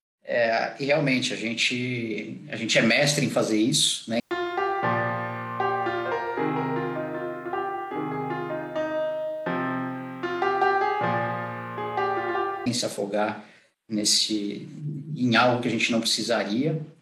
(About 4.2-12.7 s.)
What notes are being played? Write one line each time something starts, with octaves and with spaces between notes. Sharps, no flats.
F4
G4
A#2 F3
G4
F4
C5
A#4
C3 D#3 G#4
A#4
F4
D#4
F4
F4
G4
C3 D#3 G#4
G#4
F4
D#4
D#4
C3 F3
F4
G4
G4
G#4
A#2 F3
G#4
G4
F4
F4
G4